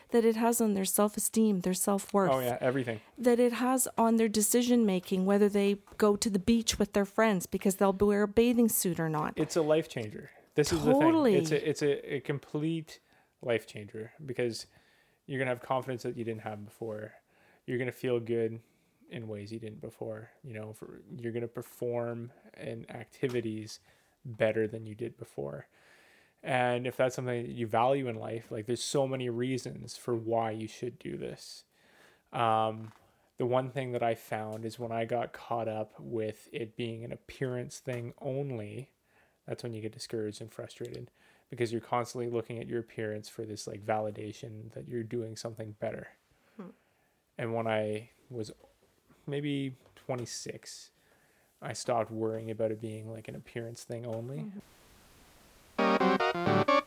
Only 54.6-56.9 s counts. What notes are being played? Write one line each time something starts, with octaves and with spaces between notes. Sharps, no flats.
G3 A#3 C#4 D#5
F#3 G3 C4
F#4 A#4 D#5 F5
F3
A2 D3 F#3 G3
C#4 D4 C#5 D5